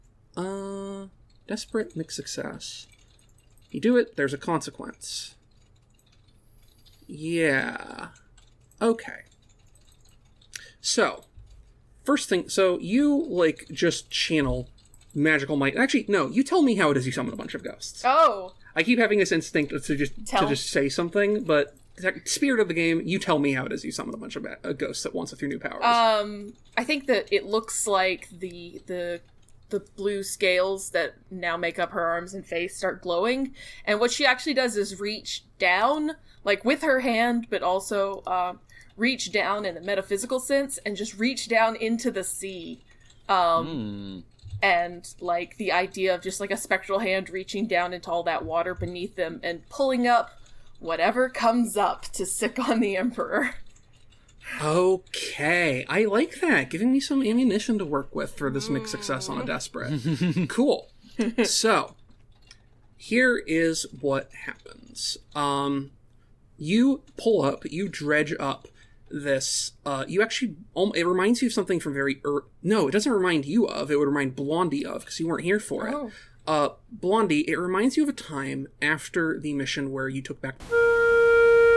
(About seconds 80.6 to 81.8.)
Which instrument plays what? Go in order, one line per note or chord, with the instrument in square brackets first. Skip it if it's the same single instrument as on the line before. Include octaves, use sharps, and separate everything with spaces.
[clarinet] A#4